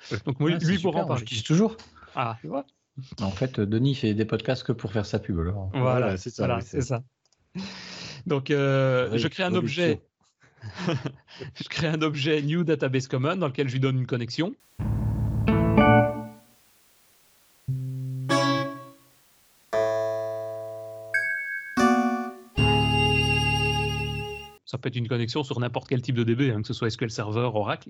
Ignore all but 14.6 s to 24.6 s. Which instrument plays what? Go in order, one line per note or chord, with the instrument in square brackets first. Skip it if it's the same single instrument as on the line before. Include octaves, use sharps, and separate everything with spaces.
[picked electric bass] A1 D2 G#2
[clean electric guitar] E3 A3
[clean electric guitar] A#2 D5 [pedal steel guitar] A3 D4 F#5
[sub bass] C3
[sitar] C#4 E4 C#5
[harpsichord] A2
[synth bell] G6 G#6 C#7
[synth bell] A#3 B3 [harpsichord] F#4 D5
[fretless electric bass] D2 A2 C3 [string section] G#4 [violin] F7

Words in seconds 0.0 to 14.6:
Donc moi, lui pour en parler. Je toujours. Ah, tu vois. En fait, Denis fait des podcasts que pour faire sa pub. Voilà, c'est ça. c'est ça. Donc, euh, je crée un objet. je crée un objet New Database Common dans lequel je lui donne une connexion.